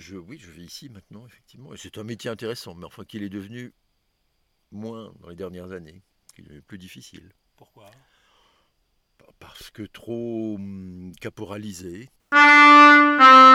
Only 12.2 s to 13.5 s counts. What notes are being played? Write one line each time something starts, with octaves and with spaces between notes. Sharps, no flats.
D4
C4